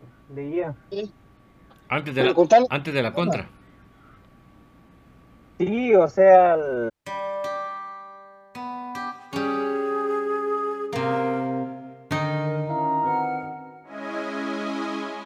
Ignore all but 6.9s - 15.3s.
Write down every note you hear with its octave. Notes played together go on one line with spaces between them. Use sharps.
G3
G4
B3
G4
G3 C#4 G#4
C3 A#3 A#4
D3 D#3 D4 D#4 A#4 D5
C#4 E4 E5 F5 A#5
C4 F#4 B4 F#5 F6
G#3 C#4 E4 D#5 G#5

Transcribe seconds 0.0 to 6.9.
leía. Antes de la, antes de la contra. Sí, o sea,